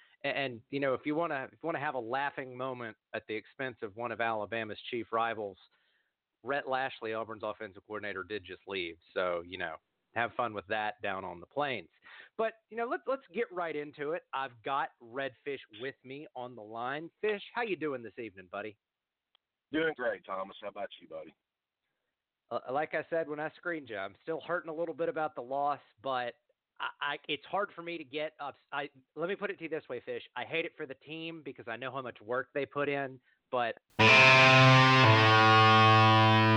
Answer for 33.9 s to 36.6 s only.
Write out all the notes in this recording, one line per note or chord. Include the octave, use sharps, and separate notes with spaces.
A2
C3
A2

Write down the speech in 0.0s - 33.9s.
And, and you know, if you want to, if you want to have a laughing moment at the expense of one of Alabama's chief rivals, Rhett Lashlee, Auburn's offensive coordinator, did just leave. So you know, have fun with that down on the plains. But you know, let's let's get right into it. I've got Redfish with me on the line. Fish, how you doing this evening, buddy? Doing great, Thomas. How about you, buddy? Uh, like I said when I screened you, I'm still hurting a little bit about the loss, but I, I, it's hard for me to get up. I let me put it to you this way, Fish. I hate it for the team because I know how much work they put in, but